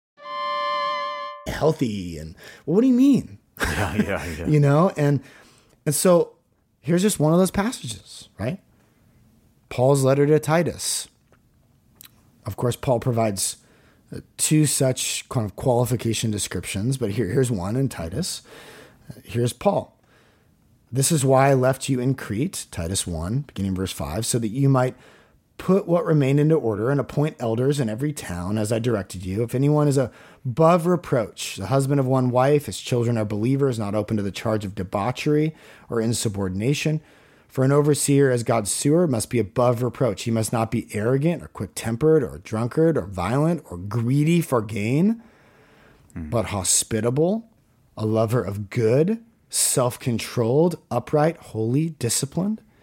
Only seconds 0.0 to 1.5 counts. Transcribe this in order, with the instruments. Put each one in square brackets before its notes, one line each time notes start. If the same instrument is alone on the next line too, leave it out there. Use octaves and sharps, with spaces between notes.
[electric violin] D5 C6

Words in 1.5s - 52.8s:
healthy. And well, what do you mean? Yeah, yeah, yeah. you know, and and so here's just one of those passages, right? Paul's letter to Titus. Of course, Paul provides uh, two such kind of qualification descriptions, but here, here's one in Titus. Here's Paul. This is why I left you in Crete, Titus 1, beginning verse 5, so that you might put what remained into order and appoint elders in every town as I directed you. If anyone is above reproach, the husband of one wife, his children are believers, not open to the charge of debauchery or insubordination. For an overseer as God's sewer must be above reproach. He must not be arrogant or quick tempered or drunkard or violent or greedy for gain, mm. but hospitable, a lover of good self controlled, upright, holy, disciplined.